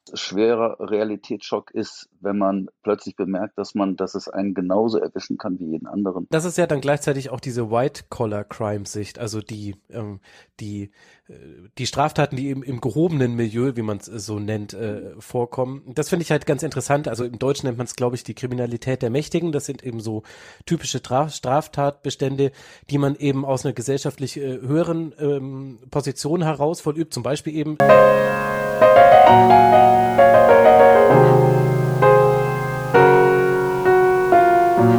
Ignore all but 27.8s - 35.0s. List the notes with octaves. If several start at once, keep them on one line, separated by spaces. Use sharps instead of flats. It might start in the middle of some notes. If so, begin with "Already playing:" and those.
Already playing: C#3 G#3 C#5 F5
C5 D#5
C5 D#5
C#5 F5
D#5 F#5
A#2 F#3 F#5 A#5
F5 G#5
D#5 F#5
C#5 F5
C5 D#5
A#4 C#5
D#5 F#5
A#4 C#5
G#4 C5
C3 D#3 F#3 G#4 C5
G#4 C5
C#3 F#3 F#4 A#4
F#4
F4
A#2 F#3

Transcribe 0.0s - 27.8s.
schwerer Realitätsschock ist, wenn man plötzlich bemerkt, dass man, dass es einen genauso erwischen kann wie jeden anderen. Das ist ja dann gleichzeitig auch diese White-Collar-Crime-Sicht, also die, ähm, die, äh, die Straftaten, die eben im gehobenen Milieu, wie man es so nennt, äh, vorkommen. Das finde ich halt ganz interessant. Also im Deutschen nennt man es, glaube ich, die Kriminalität der Mächtigen. Das sind eben so typische Straftatbestände, die man eben aus einer gesellschaftlich äh, höheren ähm, Position heraus vollübt. Zum Beispiel Beispiel eben